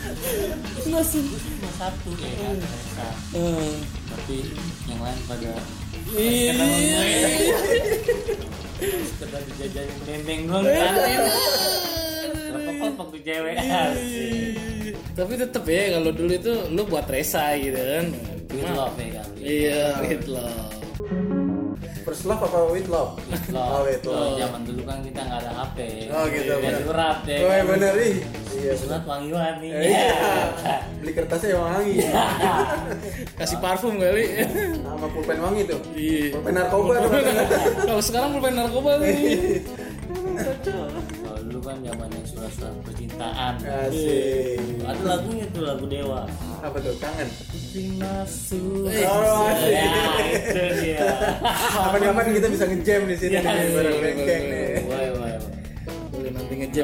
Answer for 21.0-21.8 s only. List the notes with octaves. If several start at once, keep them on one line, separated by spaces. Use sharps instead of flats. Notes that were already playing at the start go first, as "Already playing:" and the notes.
Already playing: G#1 G#3
F#3
C#4
G#2